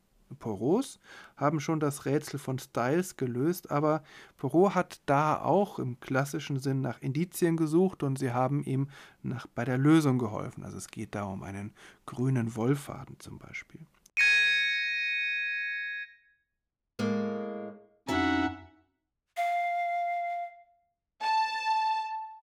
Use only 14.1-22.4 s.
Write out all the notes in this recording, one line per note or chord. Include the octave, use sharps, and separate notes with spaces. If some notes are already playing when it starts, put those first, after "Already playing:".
G#6 A#6 C#7 D#7
A2 G#3 A#3
F2 C#4 D#4 E4 F#4 C#5 E5 F#5
F5
A5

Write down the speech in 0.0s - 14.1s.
Poros haben schon das Rätsel von Styles gelöst, aber Poirot hat da auch im klassischen Sinn nach Indizien gesucht und sie haben ihm nach, bei der Lösung geholfen. Also es geht da um einen grünen Wollfaden zum Beispiel.